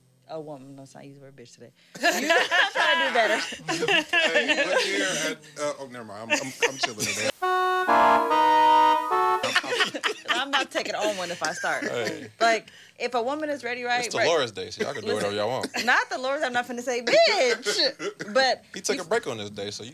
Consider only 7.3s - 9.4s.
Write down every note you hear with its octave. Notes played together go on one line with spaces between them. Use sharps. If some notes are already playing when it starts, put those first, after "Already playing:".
F#4 F#5
A#3 D4 E4 F4 G#5
D#4 B4 D#5 A#5
F#4 A4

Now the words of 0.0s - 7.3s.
a woman. No, it's not use the word bitch today. You know, I'm trying to do better. hey, look here at, uh, oh, never mind. I'm, I'm, I'm chilling today.